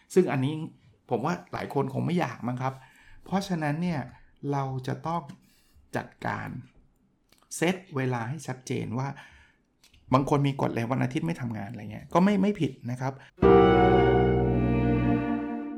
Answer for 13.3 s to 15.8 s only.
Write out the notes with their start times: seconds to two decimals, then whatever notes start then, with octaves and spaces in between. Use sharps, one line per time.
13.42 B1 A2 F#3 E4 G4 A#4 F#5
14.41 A#3 D4